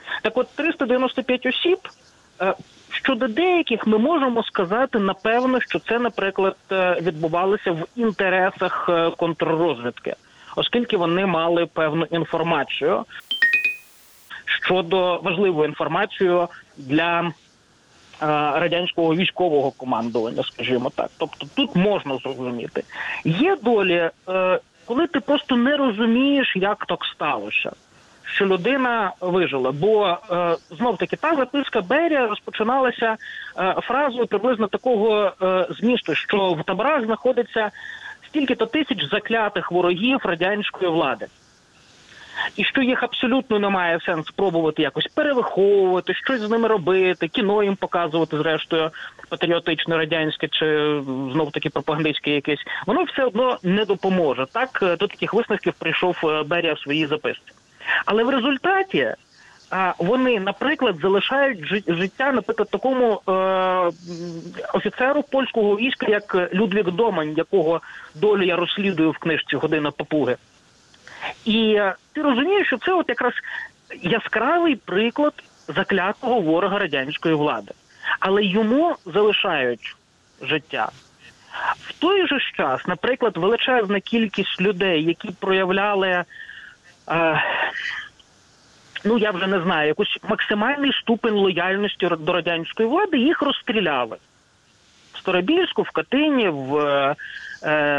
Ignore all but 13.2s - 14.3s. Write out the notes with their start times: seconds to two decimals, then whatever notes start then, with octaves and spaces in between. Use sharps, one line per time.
13.31 G7
13.42 A#6
13.53 D#7
13.65 D#7